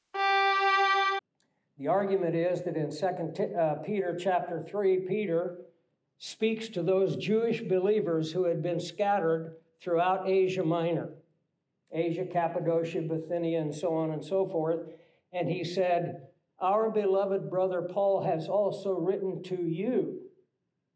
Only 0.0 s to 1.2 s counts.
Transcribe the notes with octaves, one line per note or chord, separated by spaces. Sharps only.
G4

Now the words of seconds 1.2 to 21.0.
The argument is that in 2 uh, Peter chapter 3, Peter speaks to those Jewish believers who had been scattered throughout Asia Minor. Asia, Cappadocia, Bithynia, and so on and so forth. And he said, Our beloved brother Paul has also written to you.